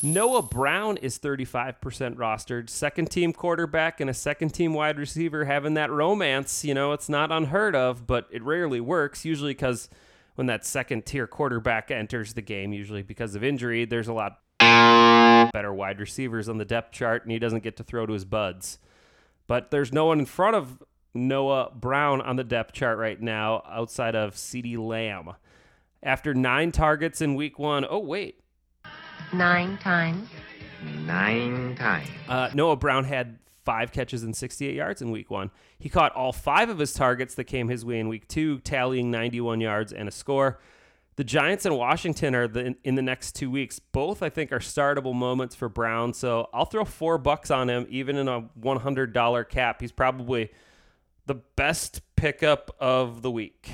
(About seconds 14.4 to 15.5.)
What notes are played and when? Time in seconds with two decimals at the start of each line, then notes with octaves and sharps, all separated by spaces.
14.61 A#2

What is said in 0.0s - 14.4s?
Noah Brown is 35% rostered. Second team quarterback and a second team wide receiver having that romance. You know, it's not unheard of, but it rarely works, usually because when that second tier quarterback enters the game, usually because of injury, there's a lot